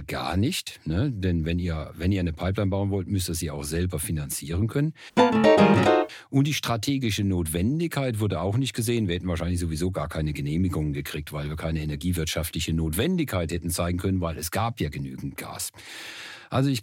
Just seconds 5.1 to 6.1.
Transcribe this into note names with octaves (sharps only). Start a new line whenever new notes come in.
A#3 B3 B4 F5 A5
C#3 A3
D#4 G4 A4 C#5
D#3 F3 G3 G#3 F4 G#4
A#2 C#3 F#3
D#4 F4 F#4 A4 C5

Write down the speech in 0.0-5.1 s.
gar nicht, ne? denn wenn ihr, wenn ihr eine Pipeline bauen wollt, müsst ihr sie auch selber finanzieren können.